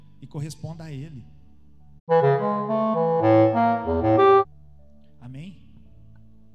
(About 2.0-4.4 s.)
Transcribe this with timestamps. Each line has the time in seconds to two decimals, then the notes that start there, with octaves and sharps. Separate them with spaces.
2.10 E3
2.22 C#3
2.41 G#3
2.69 A3
2.95 E3
3.21 A2
3.54 A#3
3.85 E2
4.02 A2
4.18 G4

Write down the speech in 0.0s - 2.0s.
e corresponda a ele.